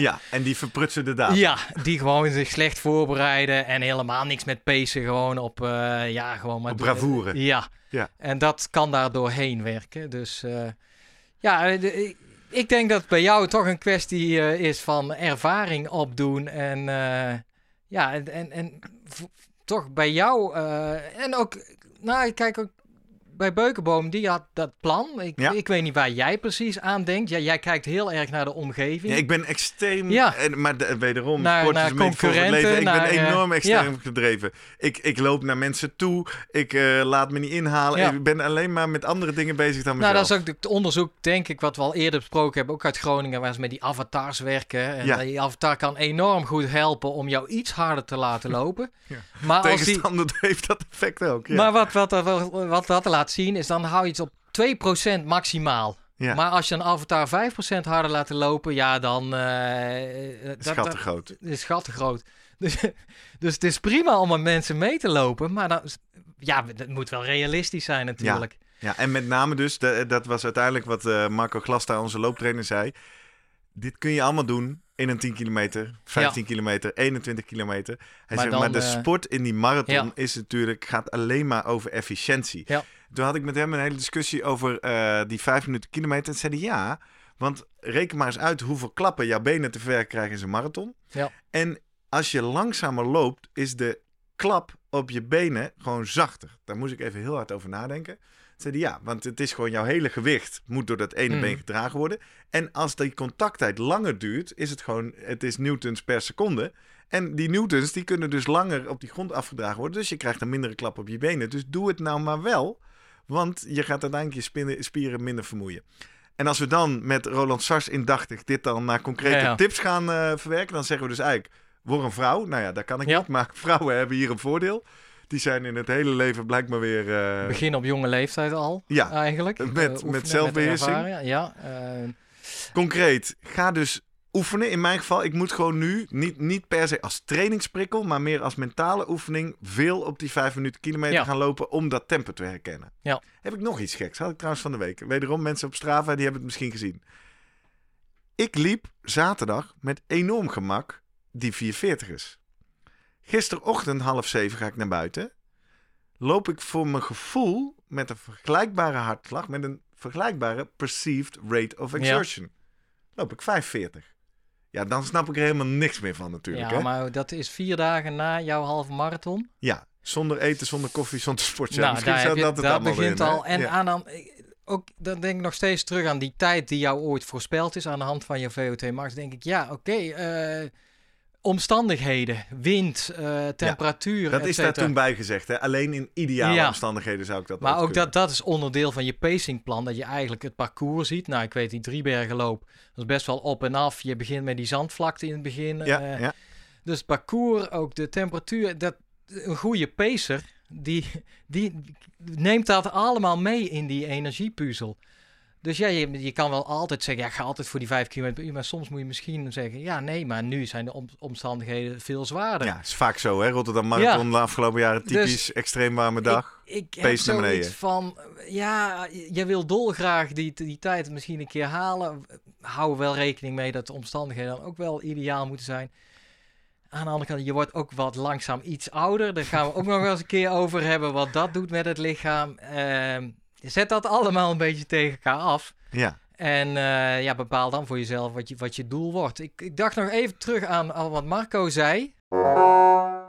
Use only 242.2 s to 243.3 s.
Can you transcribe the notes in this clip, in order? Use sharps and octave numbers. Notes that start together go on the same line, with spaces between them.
F#2
C#3
F#3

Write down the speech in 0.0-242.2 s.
Ja, en die verprutsen de data. Ja, die gewoon zich slecht voorbereiden en helemaal niks met pacen. Gewoon op, uh, ja, gewoon maar... Op bravoure. ja. ja, en dat kan daar doorheen werken. Dus uh, ja, de, ik denk dat bij jou toch een kwestie uh, is van ervaring opdoen. En ja, en, en, en toch bij jou en ook... Nou, kijk ook bij Beukenboom, die had dat plan. Ik, ik weet niet waar jij precies aan denkt. Ja, jij kijkt heel erg naar de omgeving. Ja, ik ben extreem... Ja. En, maar de, wederom, naar, naar concurrenten. Ik ben enorm extreem gedreven. Ik, ik loop naar mensen toe. Ik uh, laat me niet inhalen. Ik ben alleen maar met andere dingen bezig dan mezelf. Nou, dat is ook het onderzoek, denk ik, wat we al eerder besproken hebben. Ook uit Groningen, waar ze met die avatars werken. En die avatar kan enorm goed helpen om jou iets harder te laten lopen. Maar Tegenstander als die... heeft dat effect ook. Maar wat, wat, wat, wat dat laat zien, is dan hou je het op 2% maximaal. Ja. Maar als je een avatar 5% harder laat lopen, ja, dan... Uh, dat, schat te groot. is schat te groot. Dus, dus het is prima om met mensen mee te lopen, maar dan, ja, het moet wel realistisch zijn natuurlijk. Ja, ja en met name dus, dat was uiteindelijk wat uh, Marco Glasta, onze looptrainer, zei. Dit kun je allemaal doen 10 kilometer, 15 kilometer, 21 kilometer. Hij maar zegt, maar de uh, sport in die marathon ja. is natuurlijk, gaat alleen maar over efficiëntie. Ja. Toen had ik met hem een hele discussie over uh, die 5 minuten kilometer. En zei hij ja, want reken maar eens uit hoeveel klappen jouw benen te ver krijgen in een marathon. Ja. En als je langzamer loopt, is de klap op je benen gewoon zachter. Daar moest ik even heel hard over nadenken. Zei ja, want het is gewoon jouw hele gewicht moet door dat ene mm. been gedragen worden. En als die contacttijd langer duurt, is het gewoon, het is newtons per seconde. En die newtons, die kunnen dus langer op die grond afgedragen worden. Dus je krijgt een mindere klap op je benen. Dus doe het nou maar wel, want je gaat uiteindelijk je spieren minder vermoeien. En als we dan met Roland Sars indachtig dit dan naar concrete ja, ja. tips gaan uh, verwerken, dan zeggen we dus eigenlijk, word een vrouw. Nou ja, dat kan ik ja. niet, maar vrouwen hebben hier een voordeel. Die zijn in het hele leven blijkbaar weer... Uh... Begin op jonge leeftijd al, ja, eigenlijk. Met, uh, met zelfbeheersing. Met ja, uh... Concreet, ga dus oefenen. In mijn geval, ik moet gewoon nu, niet, niet per se als trainingsprikkel, maar meer als mentale oefening, veel op die vijf minuten kilometer ja. gaan lopen om dat tempo te herkennen. Ja. Heb ik nog iets geks? Had ik trouwens van de week. Wederom mensen op Strava, die hebben het misschien gezien. Ik liep zaterdag met enorm gemak die 440ers. Gisterochtend half zeven ga ik naar buiten. Loop ik voor mijn gevoel met een vergelijkbare hartslag, met een vergelijkbare perceived rate of exertion. Loop ik 540. Ja, dan snap ik er helemaal niks meer van natuurlijk. Ja, hè? maar dat is vier dagen na jouw halve marathon. Ja, zonder eten, zonder koffie, zonder sportje. nou, Misschien je, dat het daar allemaal begint in, al. En Ja. aan dan, ook, dan denk ik nog steeds terug aan die tijd die jou ooit voorspeld is aan de hand van je VO2 max. Denk ik, ja, oké, eh, omstandigheden, wind, eh, temperatuur, Dat et is daar toen bij gezegd. Hè? Alleen in ideale Ja. omstandigheden zou ik dat Maar ook kunnen. dat, dat is onderdeel van je pacingplan. Dat je eigenlijk het parcours ziet. Nou, ik weet die Driebergenloop. Dat is best wel op en af. Je begint met die zandvlakte in het begin. Ja, eh, ja. Dus het parcours, ook de temperatuur. Dat, een goede pacer, die, die neemt dat allemaal mee in die energiepuzzel. Dus ja, je, je kan wel altijd zeggen, ja, ga altijd voor die 5 km. Maar soms moet je misschien zeggen, ja, nee, maar nu zijn de om- omstandigheden veel zwaarder. Ja, is vaak zo. Hè? Rotterdam Marathon de afgelopen jaren typisch Dus extreem warme dag. Ik, heb naar beneden. zoiets van, ja, je wil dolgraag die, die tijd misschien een keer halen. Hou wel rekening mee dat de omstandigheden dan ook wel ideaal moeten zijn. Aan de andere kant, je wordt ook wat langzaam iets ouder. Daar gaan we ook nog wel eens een keer over hebben wat dat doet met het lichaam. Ehm, zet dat allemaal een beetje tegen elkaar af. Ja, En eh, ja, bepaal dan voor jezelf wat je, wat je doel wordt. Ik, ik dacht nog even terug aan, wat Marco zei.